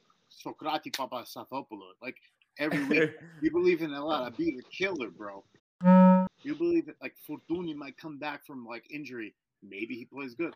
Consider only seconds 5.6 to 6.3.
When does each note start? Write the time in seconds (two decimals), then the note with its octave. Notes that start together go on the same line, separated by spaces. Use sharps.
5.83 F#3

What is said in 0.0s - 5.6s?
Socrates Papastathopoulos. Like every week, you believe in a lot. I beat a killer, bro.